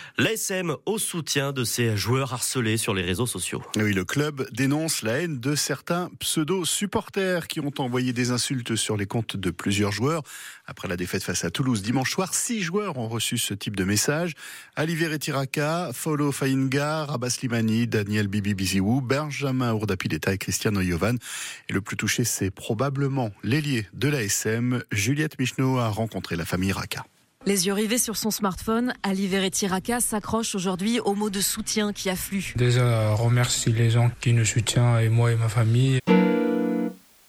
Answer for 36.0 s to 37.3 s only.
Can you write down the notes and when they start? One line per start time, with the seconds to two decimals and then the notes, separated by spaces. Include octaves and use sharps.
36.07 F#3 A#3 D4 E4 A#4 B4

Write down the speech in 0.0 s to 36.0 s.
L'ASM au soutien de ces joueurs harcelés sur les réseaux sociaux. Oui, le club dénonce la haine de certains pseudo-supporters qui ont envoyé des insultes sur les comptes de plusieurs joueurs. Après la défaite face à Toulouse dimanche soir, six joueurs ont reçu ce type de message. Alivier Tiraka, Folo Fainga, Rabas Slimani, Daniel Bibi Biziou, Benjamin Ourdapileta et Cristiano Jovan. Et le plus touché, c'est probablement l'ailier de l'ASM. Juliette Michneau a rencontré rencontrer la famille Raka. Les yeux rivés sur son smartphone, Ali Veretti Raka s'accroche aujourd'hui aux mots de soutien qui affluent. Déjà, remercie les gens qui nous soutiennent, et moi et ma famille.